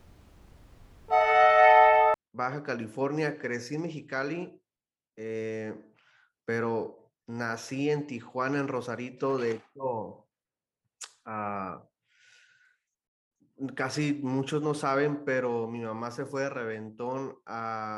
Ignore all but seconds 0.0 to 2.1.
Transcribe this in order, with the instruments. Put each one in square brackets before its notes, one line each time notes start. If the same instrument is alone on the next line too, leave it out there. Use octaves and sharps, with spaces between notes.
[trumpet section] A4 D#5 [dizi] F#5